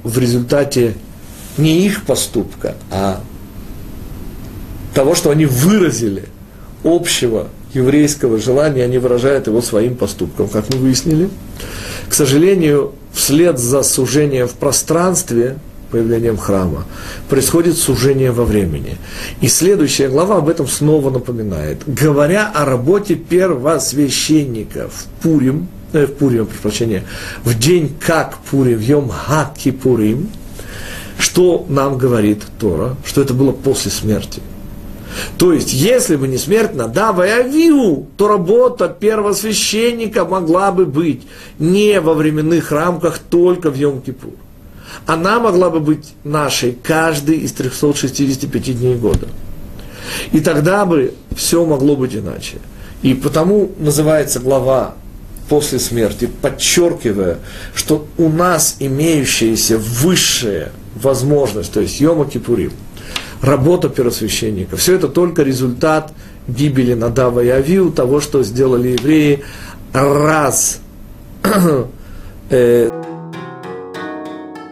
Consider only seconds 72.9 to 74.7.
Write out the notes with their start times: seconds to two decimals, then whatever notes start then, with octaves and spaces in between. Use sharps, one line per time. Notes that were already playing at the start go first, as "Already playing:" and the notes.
Already playing: E3 B3 F#4
73.03 E2
73.33 C3 F#3 C4
73.63 F#2
73.94 F#3 A3 D#4 F#4
74.25 F#3
74.55 A4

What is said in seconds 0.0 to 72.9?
в результате не их поступка, а того, что они выразили общего еврейского желания, они выражают его своим поступком, как мы выяснили. К сожалению, вслед за сужением в пространстве, появлением храма, происходит сужение во времени. И следующая глава об этом снова напоминает. Говоря о работе первосвященника в Пурим, э, в Пурим, прощения, в день как Пурим, в Йом Хаки Пурим, что нам говорит Тора, что это было после смерти. То есть, если бы не смерть Надава и Авиу, то работа первосвященника могла бы быть не во временных рамках только в Йом-Кипур она могла бы быть нашей каждый из 365 дней года. И тогда бы все могло быть иначе. И потому называется глава после смерти, подчеркивая, что у нас имеющаяся высшая возможность, то есть Йома Кипурим, работа первосвященника, все это только результат гибели Надава и Авиу, того, что сделали евреи, раз э,